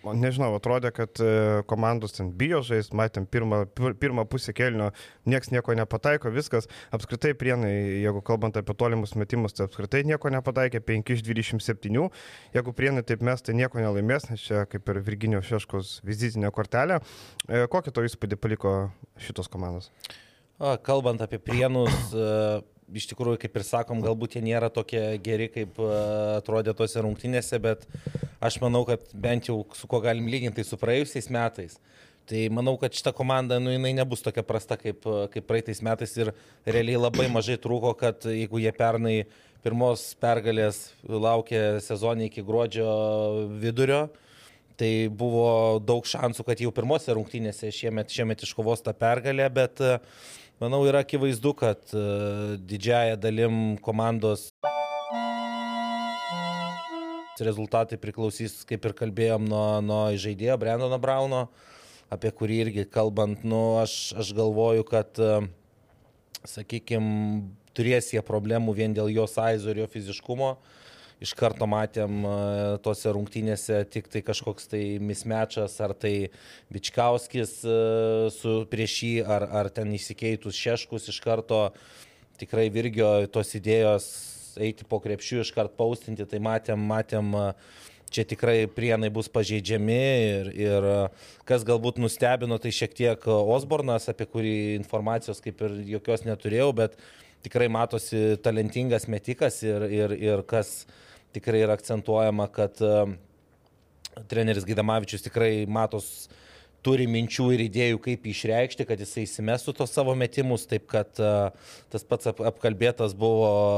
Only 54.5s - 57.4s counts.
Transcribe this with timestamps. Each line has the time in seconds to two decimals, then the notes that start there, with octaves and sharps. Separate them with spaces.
54.64 D5 F#5 A5 D6
55.12 A#3 F5 B5
56.31 F3
56.90 E4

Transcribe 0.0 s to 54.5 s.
nežinau, atrodė, kad e, komandos ten bijo žaisti, matėm pirmą, pirmą pusę kelnio, nieks nieko nepataiko, viskas. Apskritai prienai, jeigu kalbant apie tolimus metimus, tai apskritai nieko nepataikė, 5 iš 27. Jeigu prienai taip mes, tai nieko nelaimės, nes čia kaip ir Virginijos Šeškos vizitinė kortelė. E, kokį to įspūdį paliko šitos komandos? Kalbant apie prienus, e, iš tikrųjų, kaip ir sakom, galbūt jie nėra tokie geri, kaip e, atrodė tose rungtynėse, bet aš manau, kad bent jau su kuo galim lyginti, tai su praėjusiais metais. Tai manau, kad šita komanda, nu, jinai nebus tokia prasta kaip, kaip praeitais metais ir realiai labai mažai trūko, kad jeigu jie pernai pirmos pergalės laukė sezonį iki gruodžio vidurio, tai buvo daug šansų, kad jau pirmose rungtynėse šiemet, šiemet iškovos tą pergalę, bet Manau, yra akivaizdu, kad uh, didžiaja dalim komandos